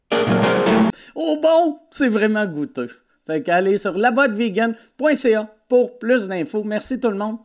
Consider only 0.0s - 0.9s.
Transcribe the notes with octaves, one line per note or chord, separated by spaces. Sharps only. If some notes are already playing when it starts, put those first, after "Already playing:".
A#3 G#4 A#4 D5
A#2 D3 D#3 F#3 A#3
F#4 G#4 A#4 C5 D5
F#3 G3 A3 A#3 E4 A4